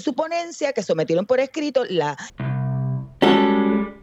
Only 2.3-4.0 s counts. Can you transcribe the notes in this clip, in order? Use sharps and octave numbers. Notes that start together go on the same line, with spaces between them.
C2
G3 G#3 C#4 F#4 A4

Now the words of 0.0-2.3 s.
su ponencia, que sometieron por escrito la